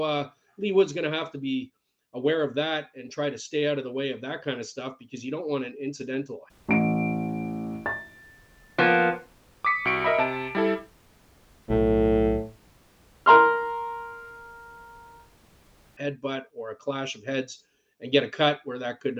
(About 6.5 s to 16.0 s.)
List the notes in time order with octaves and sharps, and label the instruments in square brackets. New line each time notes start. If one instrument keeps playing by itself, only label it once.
[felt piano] A1 D7
A6
[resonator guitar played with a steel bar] F3 A#3 B3
[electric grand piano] D6 D#6 B6 C#7
C2 F#4 C#7 D7
A#4 D#5 E5 B5
C3 A5 D7
G3 E4 A4
[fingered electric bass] B1 [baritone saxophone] A2
[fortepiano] A#4 A#5 C6 F6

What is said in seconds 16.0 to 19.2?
headbutt or a clash of heads and get a cut where that could